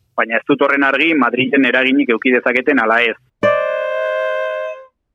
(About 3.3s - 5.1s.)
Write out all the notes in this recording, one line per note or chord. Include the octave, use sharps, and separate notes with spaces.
C5 D5 D#5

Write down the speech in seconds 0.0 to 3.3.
baina ez dut horren argi Madrilen eraginik euki dezaketen ala ez.